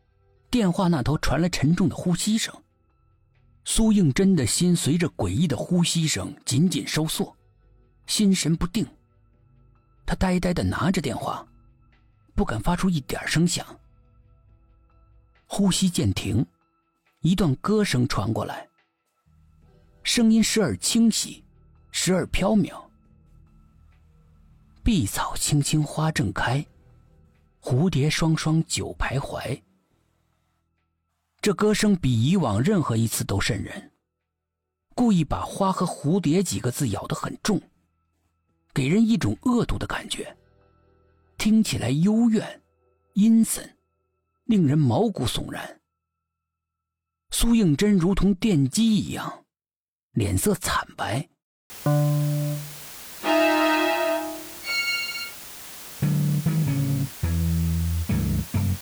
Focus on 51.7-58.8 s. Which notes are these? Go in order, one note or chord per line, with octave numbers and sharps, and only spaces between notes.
D3
D#4 F4 E5 G#5
F6 C#7
D3 F#3 G#3
D#3 E3 F#3 G#3
D1 D2 C#3 C#4
E2 E3
C#2 G2 E3 A3
F1 F#2 A#3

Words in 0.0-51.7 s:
电话那头传来沉重的呼吸声。苏应真的心随着诡异的呼吸声紧紧收缩，心神不定。他呆呆的拿着电话，不敢发出一点声响。呼吸渐停，一段歌声传过来，声音时而清晰，时而飘渺。碧草青青花正开，蝴蝶双双久徘徊。这歌声比以往任何一次都瘆人，故意把“花”和“蝴蝶”几个字咬得很重，给人一种恶毒的感觉，听起来幽怨、阴森，令人毛骨悚然。苏应真如同电击一样，脸色惨白，